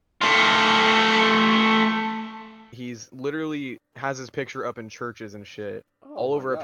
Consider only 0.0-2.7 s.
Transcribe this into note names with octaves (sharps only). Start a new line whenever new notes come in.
A3 F4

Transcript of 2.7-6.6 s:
He's literally has his picture up in churches and shit, Oh, all over a God.